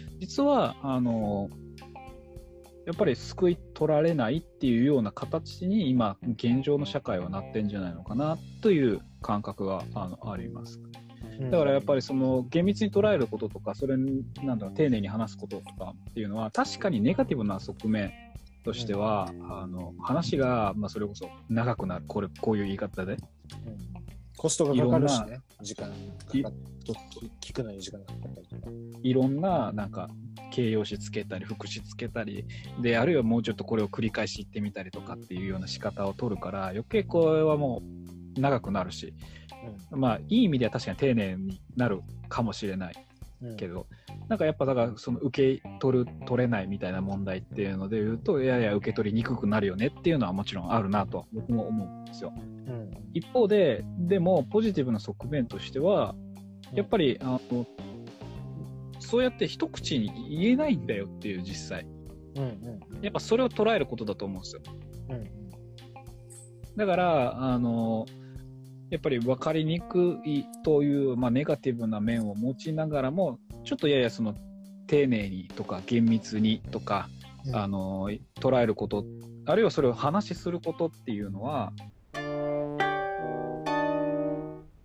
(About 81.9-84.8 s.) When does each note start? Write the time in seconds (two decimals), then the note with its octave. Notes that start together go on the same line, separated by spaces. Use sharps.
82.14 D3 F4 D5
82.80 G4 C#5 D5
83.20 B2 D#3
83.66 D4 F#4 D#5 A5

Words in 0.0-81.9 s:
実は、あの、やっぱり救い取られないっていうような形に今、現状の社会はなってんじゃないのかなという感覚があのあります。だからやっぱりその厳密に捉えることとか、それに、なんだろう、丁寧に話すこととかっていうのは、確かにネガティブな側面としては、あの、話が、まあそれこそ長くなる。これ、こういう言い方で。コストがかかるしね。時間かいかっ聞くのに時間がかかったりとか。いろんな、なんか、形容詞つけたり、副詞つけたり、で、あるいはもうちょっとこれを繰り返し言ってみたりとかっていうような仕方を取るから、余計これはもう長くなるし、まあ、いい意味では確かに丁寧になるかもしれないうん。けど、なんかやっぱだから、その受け取る、取れないみたいな問題っていうので言うと、いやいや受け取りにくくなるよねっていうのはもちろんあるなと僕も思うんですよ。うん。一方で、でもポジティブな側面としては、やっぱり、あの、そうやって一口に言えないんだよっていう実際。うんうん。やっぱそれを捉えることだと思うんですよ。うんだから、あの、やっぱり分かりにくいという、まあ、ネガティブな面を持ちながらも、ちょっとややその、丁寧にとか厳密にとか、うん。あの、捉えること、あるいはそれを話しすることっていうのは、